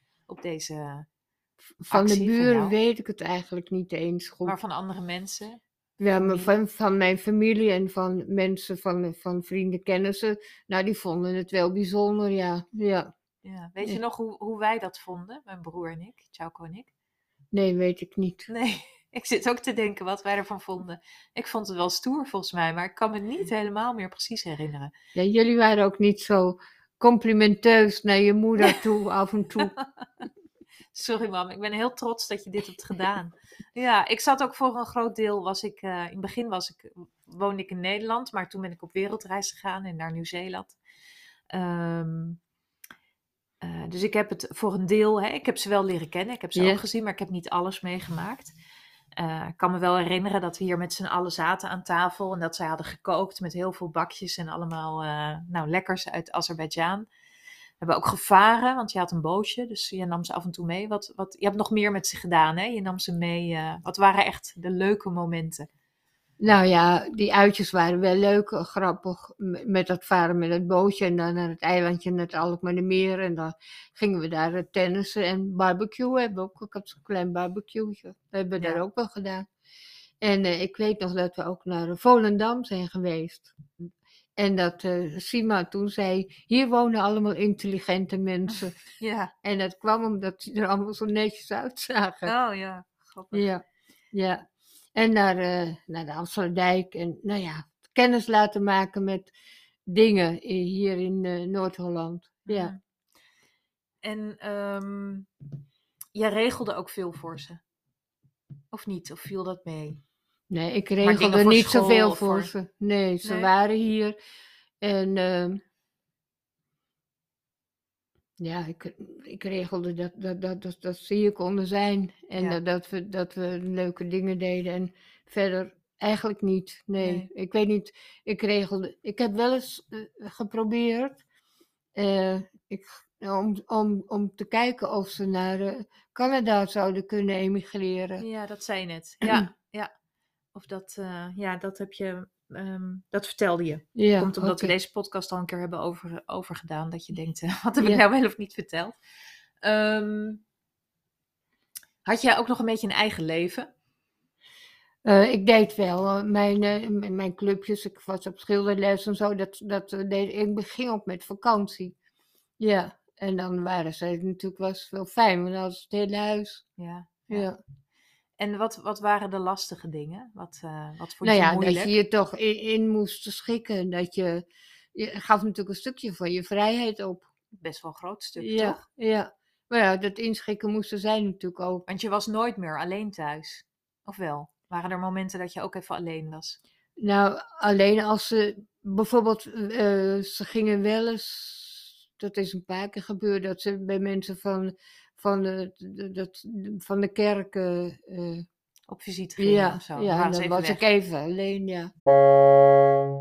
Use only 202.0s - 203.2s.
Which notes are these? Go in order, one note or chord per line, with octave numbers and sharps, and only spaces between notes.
C#3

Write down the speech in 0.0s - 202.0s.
op deze, Van de buren weet ik het eigenlijk niet eens goed. maar van andere mensen? Ja, maar van, van mijn familie en van mensen, van, van vrienden, kennissen. Nou, die vonden het wel bijzonder, ja. ja. Ja. Weet je Ja. nog hoe, hoe wij dat vonden, mijn broer en ik, Chauko en ik? Nee, weet ik niet. Nee, ik zit ook te denken wat wij ervan vonden. Ik vond het wel stoer volgens mij, maar ik kan me niet helemaal meer precies herinneren. Ja, jullie waren ook niet zo complimenteus naar je moeder toe, af en toe. Sorry mam, ik ben heel trots dat je dit hebt gedaan. Ja, ik zat ook voor een groot deel, was ik, eh, in het begin was ik, woonde ik in Nederland, maar toen ben ik op wereldreis gegaan en naar Nieuw-Zeeland. Ehm, eh, dus ik heb het voor een deel, hè, ik heb ze wel leren kennen, ik heb ze Ja. ook gezien, maar ik heb niet alles meegemaakt. Eh, ik kan me wel herinneren dat we hier met z'n allen zaten aan tafel en dat zij hadden gekookt met heel veel bakjes en allemaal eh, nou, lekkers uit Azerbeidzjan. We hebben ook gevaren, want je had een bootje, dus je nam ze af en toe mee. Wat, wat, je hebt nog meer met ze gedaan, hè? Je nam ze mee. eh, wat waren echt de leuke momenten? Nou ja, die uitjes waren wel leuk, eh, grappig. Met dat varen met het bootje en dan naar het eilandje, naar het Alkmaardermeer. En dan gingen we daar eh, tennissen en barbecue hebben. Ook, ik had zo'n klein hebben we Ja. daar ook wel gedaan. En eh, ik weet nog dat we ook naar Volendam zijn geweest. En dat Sima toen zei, hier wonen allemaal intelligente mensen. Ja. En dat kwam omdat die er allemaal zo netjes uitzagen. Oh ja, grappig. Ja, ja. En naar, eh, naar de Amsterdijk. En nou ja, kennis laten maken met dingen hier in eh, Noord-Holland. Ja. Mhm. En ehm, jij regelde ook veel voor ze? Of niet? Of viel dat mee? Nee, ik regelde niet zoveel voor voor- ze. Nee, ze Nee? waren hier. En ehm, ja, ik, ik regelde dat, dat, dat, dat, dat ze hier konden zijn. En Ja. dat, dat, we, dat we leuke dingen deden. En verder eigenlijk niet. Nee, Nee. ik weet niet. Ik regelde. Ik heb wel eens eh, geprobeerd. eh, ik, om, om, om te kijken of ze naar eh, Canada zouden kunnen emigreren. Ja, dat zei je net. Ja, ja. Of dat, ja, dat heb je, ehm, dat vertelde je. Ja, Komt omdat we deze podcast al een keer hebben over, over gedaan. Dat je denkt, eh, wat heb ik Ja. nou wel of niet verteld? Ehm, had jij ook nog een beetje een eigen leven? Eh, ik deed wel. Mijn, eh, mijn clubjes, ik was op schilderles en zo. Dat, dat deed, ik ging ook met vakantie. Ja, en dan waren ze natuurlijk was wel fijn, want dan ze het hele huis. Ja. Ja. Ja. En wat, wat waren de lastige dingen? Wat, eh, wat vond Nou je ja, moeilijk? dat je je toch in, in moest schikken. Dat je, je gaf natuurlijk een stukje van je vrijheid op. Best wel een groot stuk, Ja, toch? ja. Maar ja, dat inschikken moest er zijn natuurlijk ook. Want je was nooit meer alleen thuis. Of wel? Waren er momenten dat je ook even alleen was? Nou, alleen als ze bijvoorbeeld, eh, ze gingen wel eens, dat is een paar keer gebeurd, dat ze bij mensen van, van, de, de, dat- van de kerk, eh, eh, Op visite gingen ja, of zo? ja even was weg. ik even alleen, ja.